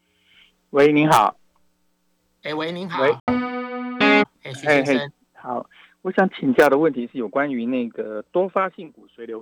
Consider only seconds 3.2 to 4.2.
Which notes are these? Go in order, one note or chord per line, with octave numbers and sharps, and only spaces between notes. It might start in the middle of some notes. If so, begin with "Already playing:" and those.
B3
G#3 C#4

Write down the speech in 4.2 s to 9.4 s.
哎，徐先生。好，我想请教的问题是有关于那个多发性骨髓瘤。